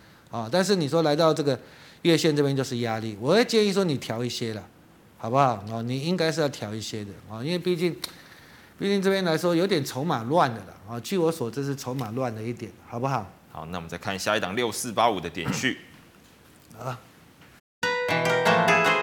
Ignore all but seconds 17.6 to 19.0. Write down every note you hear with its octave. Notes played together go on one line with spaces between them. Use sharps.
B4 A#5
B2 E3
G4 A#4
A2 E3 F3 A3 A#3
E4 G#4 A4
F#4 G#4 C5